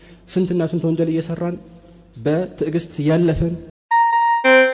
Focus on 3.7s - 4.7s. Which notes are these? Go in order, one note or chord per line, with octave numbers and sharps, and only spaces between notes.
A#5
A#5
C4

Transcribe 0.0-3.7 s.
ስንትና ስንት ወንጀል እየሰራን በትዕግስት እያለፈን